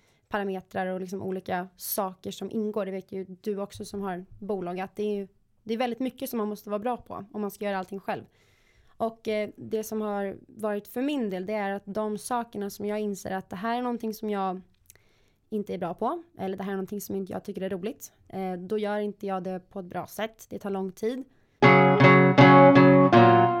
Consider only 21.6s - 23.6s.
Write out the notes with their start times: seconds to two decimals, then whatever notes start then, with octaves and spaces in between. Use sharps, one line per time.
21.62 C#3 F#3 G#4
22.00 C#3 F#3
22.38 C#3 F#3 C#4
22.75 C#3 F#3
23.12 A#2 F#3 F4